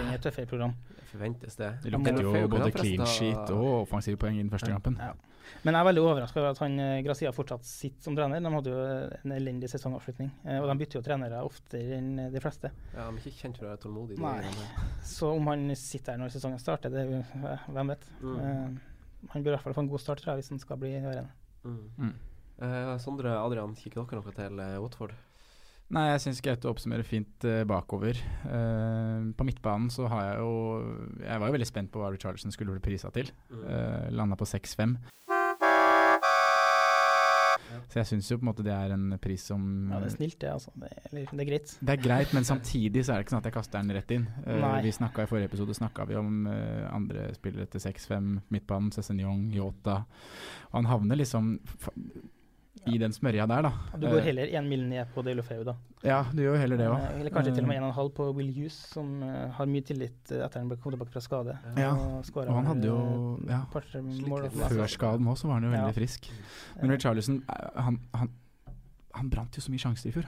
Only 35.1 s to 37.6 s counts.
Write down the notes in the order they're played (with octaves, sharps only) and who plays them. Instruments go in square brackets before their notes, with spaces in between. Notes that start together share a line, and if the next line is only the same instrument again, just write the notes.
[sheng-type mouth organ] F4 G4
E4 G4 C#5 D5 F5 G#5
C#5 E5 F#5 G5 D6 D#6